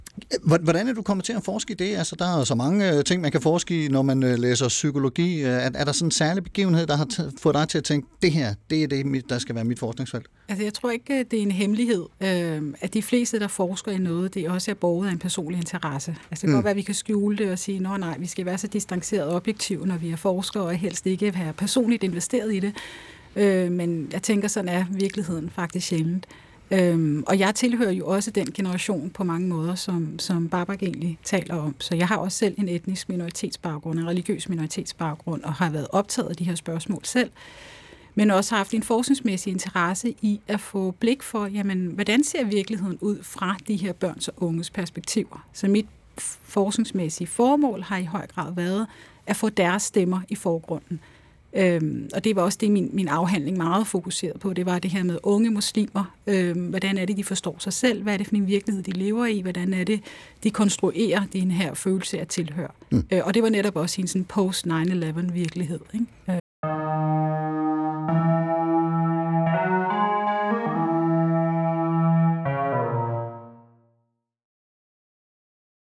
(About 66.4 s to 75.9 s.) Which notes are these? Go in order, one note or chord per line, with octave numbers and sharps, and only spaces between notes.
D#3
E3
E3
F#3
G#3
G#3
A#3
D#3
E3
C#3
B2
A#2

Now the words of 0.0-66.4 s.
Hvordan er du kommet til at forske i det? Altså, der er så mange øh, ting, man kan forske i, når man øh, læser psykologi. Er, er der sådan en særlig begivenhed, der har fået dig til at tænke, det her, det er det, der skal være mit forskningsfelt? Altså, jeg tror ikke, det er en hemmelighed, øh, at de fleste, der forsker i noget, det også er borget af en personlig interesse. Altså, det kan mm. godt være, at vi kan skjule det og sige, nå nej, vi skal være så distanceret og objektiv, når vi er forskere, og helst ikke være personligt investeret i det. Øh, men jeg tænker, sådan er virkeligheden faktisk sjældent. Øhm, og jeg tilhører jo også den generation på mange måder, som, som Barbara egentlig taler om. Så jeg har også selv en etnisk minoritetsbaggrund, en religiøs minoritetsbaggrund, og har været optaget af de her spørgsmål selv. Men også har haft en forskningsmæssig interesse i at få blik for, jamen, hvordan ser virkeligheden ud fra de her børns og unges perspektiver. Så mit forskningsmæssige formål har i høj grad været at få deres stemmer i forgrunden. Øhm, og det var også det, min, min afhandling meget fokuseret på. Det var det her med unge muslimer. Øhm, hvordan er det, de forstår sig selv? Hvad er det for en virkelighed, de lever i? Hvordan er det, de konstruerer den her følelse af tilhør? Mm. Øh, og det var netop også en sådan post-9-11 virkelighed. Ikke?